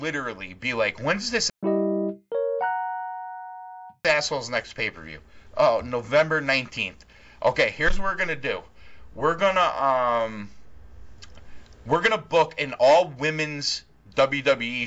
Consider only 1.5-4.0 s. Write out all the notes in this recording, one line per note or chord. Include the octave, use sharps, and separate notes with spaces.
G3 E4 G4 D#5
A#4 C#5
F#5 A#5 F#6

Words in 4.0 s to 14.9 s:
asshole's next pay per view? Oh, November nineteenth. Okay, here's what we're gonna do. We're gonna um, we're gonna book an all women's WWE